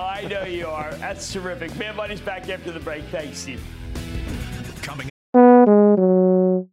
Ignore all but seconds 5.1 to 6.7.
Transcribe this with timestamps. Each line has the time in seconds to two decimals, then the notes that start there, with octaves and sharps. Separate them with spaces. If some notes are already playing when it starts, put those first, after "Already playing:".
5.34 B3
5.66 G#3
5.97 F#3